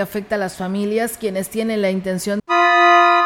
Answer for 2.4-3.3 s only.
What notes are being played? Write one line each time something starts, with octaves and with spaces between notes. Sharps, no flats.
F4 B5 D#6